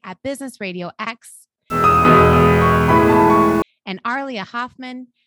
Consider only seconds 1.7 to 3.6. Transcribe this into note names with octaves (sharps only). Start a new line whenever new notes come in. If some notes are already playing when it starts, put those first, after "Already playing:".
Already playing: E2 B2 G#3 E6
D#6
E2 B2 G#3 D#6
D#6
C#6
A2 E3 G#3 B5
A5
C#6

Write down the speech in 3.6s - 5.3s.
and Arlia Hoffman.